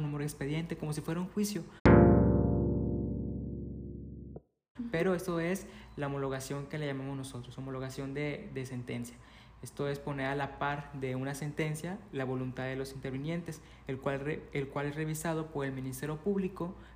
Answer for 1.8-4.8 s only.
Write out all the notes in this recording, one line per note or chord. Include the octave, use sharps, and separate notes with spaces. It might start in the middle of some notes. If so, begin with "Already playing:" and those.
C#2 G2 A#2 F3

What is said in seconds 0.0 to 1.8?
un número de expediente, como si fuera un juicio,